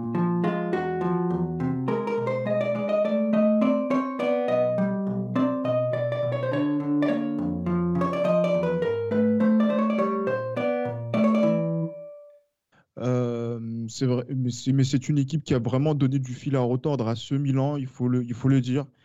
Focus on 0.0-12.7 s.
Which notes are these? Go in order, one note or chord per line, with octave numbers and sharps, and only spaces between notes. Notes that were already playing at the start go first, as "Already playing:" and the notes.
Already playing: A#2
F3
G#3 F4
E2 F#4
F3
E2
C3
G#3 A#4
A#4
B2
C5
G#3 D#5
D5
G#3 D5
D#5
A3 D5
A3 D#5
C4 D5
C4 C#5
B3 D5
B1 D#5
G3
B1
C4 D5
B2 D#5
B2 D5
D5
B2
C#5
C5
D3 C#5
D3
D5
A#3 C#5
F2
F3
C#3
C#5
D5
F3 D#5
D5
E2
B4
G#2 A#4
A3 B4
A3 C5
D5
A3 C5
C#5
D5
G3 C#5
A#2 C5
B3 D5
A#2
A3 D5
C#5
D5
E3